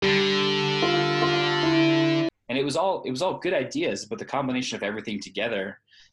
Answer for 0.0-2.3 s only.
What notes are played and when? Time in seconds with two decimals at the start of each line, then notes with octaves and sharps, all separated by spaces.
0.02 D3 G3
0.82 F4
1.22 F4
1.63 E4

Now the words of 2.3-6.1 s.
And it was all it was all good ideas, but the combination of everything together